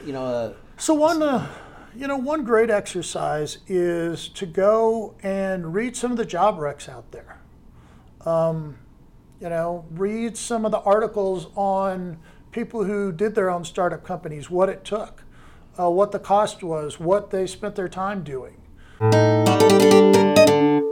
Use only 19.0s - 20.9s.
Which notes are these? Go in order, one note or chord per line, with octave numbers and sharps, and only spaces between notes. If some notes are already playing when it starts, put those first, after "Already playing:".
Already playing: A2
D#4
G3 F#4
A4
G4
D4 A4
G4
D3 A#4
D#5
D3